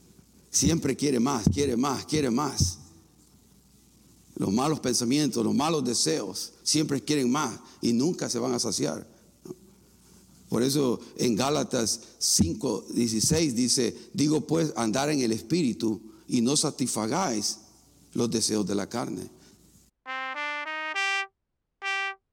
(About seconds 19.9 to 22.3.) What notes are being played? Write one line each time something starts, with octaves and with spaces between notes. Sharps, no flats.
C4
D4
D#4
G4
G4